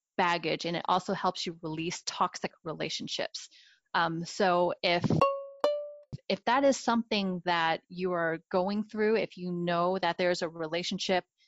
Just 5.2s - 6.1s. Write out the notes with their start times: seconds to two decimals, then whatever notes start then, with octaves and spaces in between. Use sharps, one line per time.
5.21 C#5
5.64 D5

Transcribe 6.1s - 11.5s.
if that is something that you are going through if you know that there's a relationship